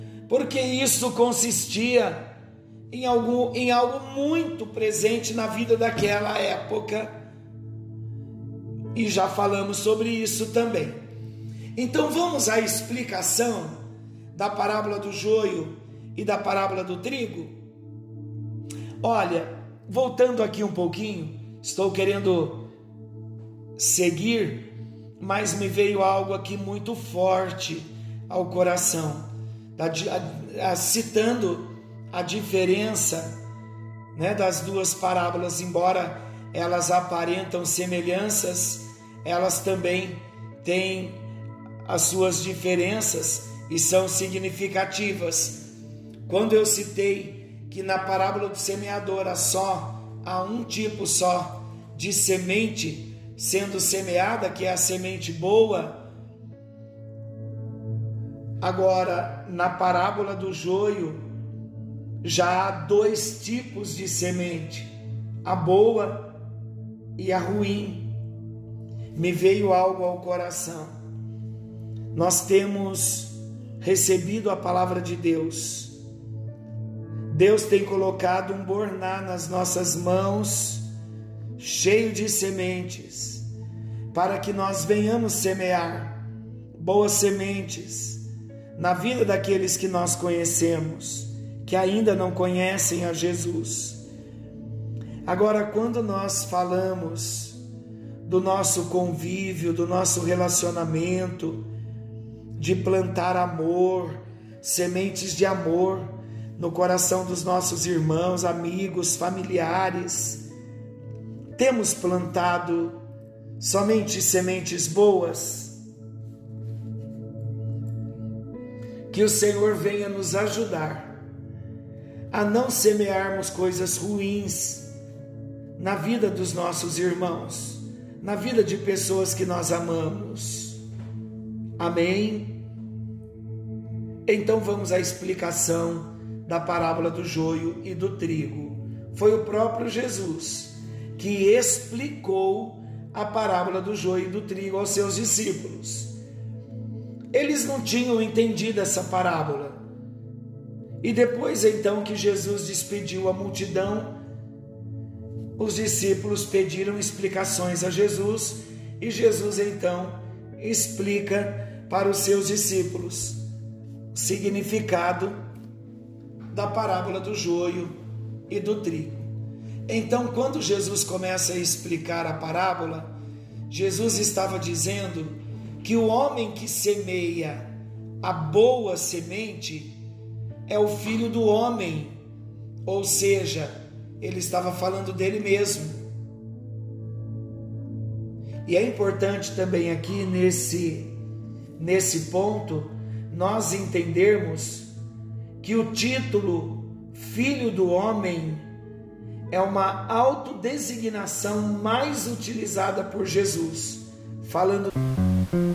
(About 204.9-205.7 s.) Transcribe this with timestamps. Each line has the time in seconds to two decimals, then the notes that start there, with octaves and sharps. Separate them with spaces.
204.96 C3
205.17 F#2
205.53 F3